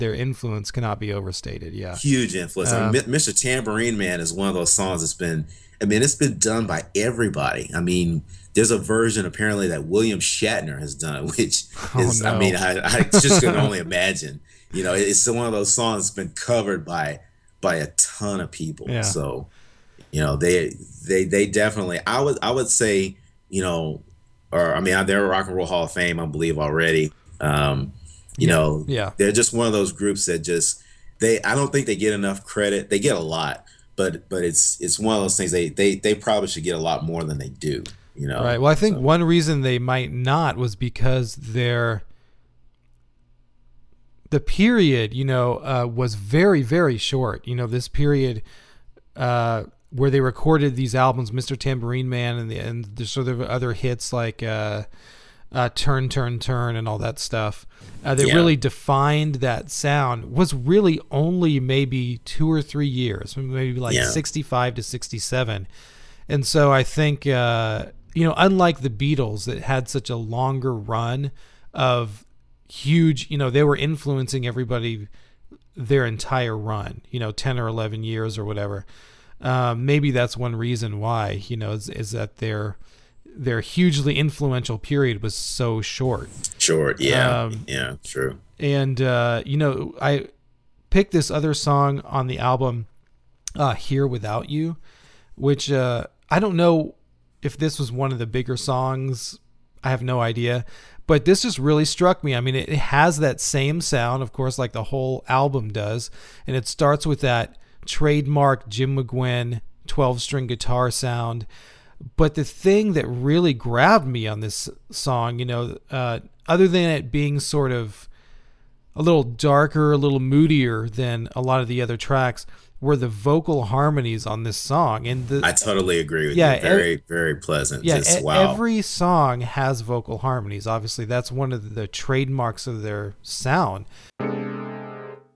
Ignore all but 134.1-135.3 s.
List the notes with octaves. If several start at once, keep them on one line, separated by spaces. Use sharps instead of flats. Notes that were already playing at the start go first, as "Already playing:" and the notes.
C3 G#3 B3 D4 A4 C#7